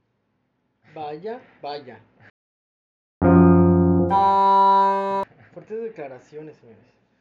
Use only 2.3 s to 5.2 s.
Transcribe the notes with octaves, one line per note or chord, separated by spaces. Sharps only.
F#2 F3
G3 G5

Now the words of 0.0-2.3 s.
Vaya, vaya.